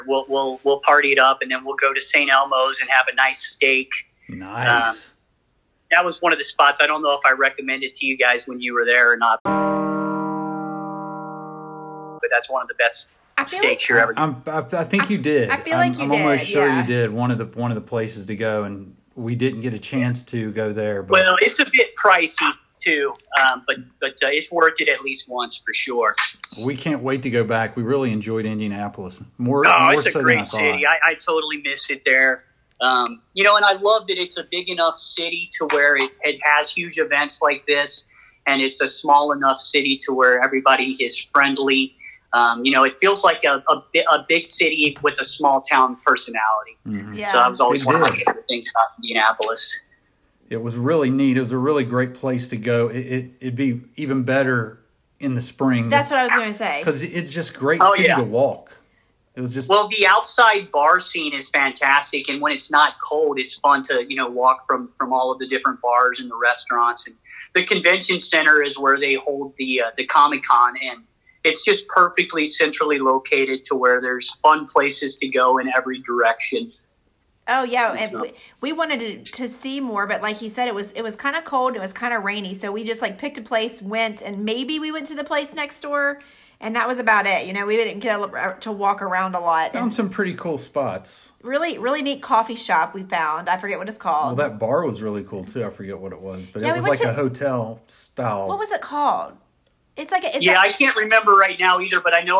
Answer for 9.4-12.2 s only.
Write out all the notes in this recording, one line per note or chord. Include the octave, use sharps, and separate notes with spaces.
D#3 G3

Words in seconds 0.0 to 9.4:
We'll, we'll we'll party it up, and then we'll go to St. Elmo's and have a nice steak. nice. That was one of the spots. I don't know if I recommended to you guys when you were there or not,